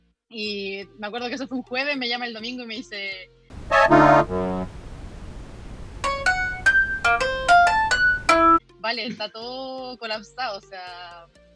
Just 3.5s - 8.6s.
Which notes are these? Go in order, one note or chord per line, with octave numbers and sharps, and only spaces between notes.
C#5 D#5 E5 G#5 A5
D3 A3 D#4 F4
F#2
C#5
F#5
G6
A#3
C5
F5
A5
F#6
E4